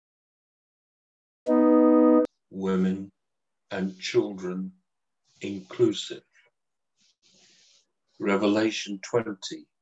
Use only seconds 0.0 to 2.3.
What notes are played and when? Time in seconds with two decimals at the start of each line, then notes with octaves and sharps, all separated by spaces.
1.48 B3 D#4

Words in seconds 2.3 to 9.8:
women, and children inclusive. Revelation 20,